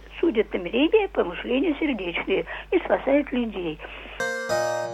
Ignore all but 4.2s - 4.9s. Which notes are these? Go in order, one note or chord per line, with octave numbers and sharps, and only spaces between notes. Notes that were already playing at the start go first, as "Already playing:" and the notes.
Already playing: A#3 C5
A#2 D#4